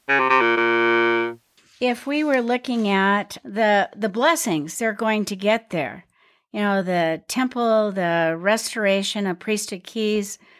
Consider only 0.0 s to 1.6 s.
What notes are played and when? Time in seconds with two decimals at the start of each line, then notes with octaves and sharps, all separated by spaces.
0.09 C#3
0.19 C3
0.30 C3
0.41 A#2
0.57 A#2